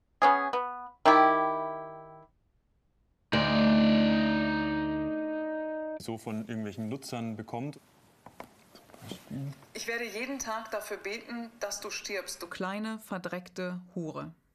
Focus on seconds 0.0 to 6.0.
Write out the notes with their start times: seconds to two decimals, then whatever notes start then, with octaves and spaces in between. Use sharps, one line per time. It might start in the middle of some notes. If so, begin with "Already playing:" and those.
0.22 B3 C#4 G#4
0.53 B3
1.05 D#3 E4 G4
3.33 D2 D#4 D5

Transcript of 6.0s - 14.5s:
so von irgendwelchen Nutzern bekommt. Ich werde jeden Tag dafür beten, dass du stirbst, du kleine, verdreckte Hure.